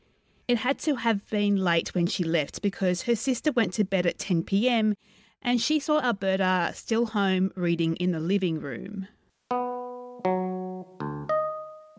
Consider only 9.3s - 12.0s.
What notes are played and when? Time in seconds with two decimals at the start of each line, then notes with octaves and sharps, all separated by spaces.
9.51 B3
10.25 F#3
11.00 D2
11.29 D#5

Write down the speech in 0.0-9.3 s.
It had to have been late when she left because her sister went to bed at 10 pm and she saw Alberta still home reading in the living room.